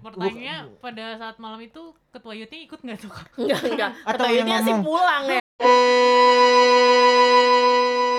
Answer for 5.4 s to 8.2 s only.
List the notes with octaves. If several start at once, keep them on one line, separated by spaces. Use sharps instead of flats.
B3 B5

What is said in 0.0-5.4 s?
pertanyaannya pada saat malam itu ketua Yutnya ikut nggak tuh? Enggak, enggak. Atau Kata yang Yudnya sih ngomong- pulang ya.